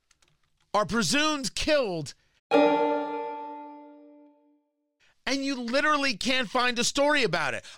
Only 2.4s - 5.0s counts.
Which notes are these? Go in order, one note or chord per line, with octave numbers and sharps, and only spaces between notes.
D4 A#4 G#5